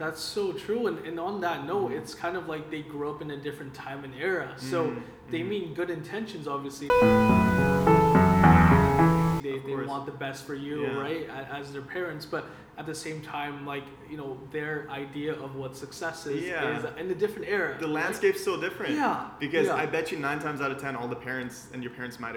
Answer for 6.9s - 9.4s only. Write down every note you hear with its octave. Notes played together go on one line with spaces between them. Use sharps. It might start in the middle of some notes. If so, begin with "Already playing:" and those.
Already playing: B4
A2
F#2
C#3
E3 A4
F#2
E2
C#3
E3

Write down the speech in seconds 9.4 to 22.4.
They, they want the best for you, Yeah. right? As their parents. But at the same time, like, you know, their idea of what success is Yeah. is in a different era. the right? landscape's so different. Yeah, Because yeah. I bet you nine times out of ten, all the parents and your parents might